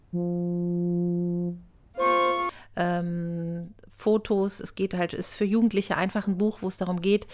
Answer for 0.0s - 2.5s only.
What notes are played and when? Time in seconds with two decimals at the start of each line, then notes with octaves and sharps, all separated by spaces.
0.13 F3
1.97 F4 C5 C#6